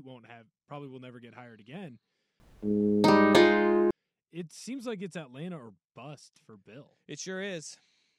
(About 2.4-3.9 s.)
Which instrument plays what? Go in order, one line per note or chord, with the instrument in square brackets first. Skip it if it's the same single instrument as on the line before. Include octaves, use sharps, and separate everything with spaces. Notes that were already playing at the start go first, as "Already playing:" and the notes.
[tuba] G#2
[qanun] G3 D#4
G#3 D#4 F4